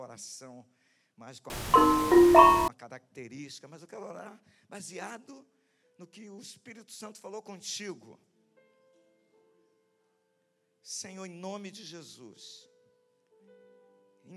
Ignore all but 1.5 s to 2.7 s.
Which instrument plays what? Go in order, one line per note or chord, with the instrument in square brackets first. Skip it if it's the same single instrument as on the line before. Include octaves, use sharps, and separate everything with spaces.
[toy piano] D#4 A#4 C6
F4
E5 A#5 B5 C#6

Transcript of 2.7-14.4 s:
a característica, mas eu quero orar baseado no que o Espírito Santo falou contigo. Senhor, em nome de Jesus, em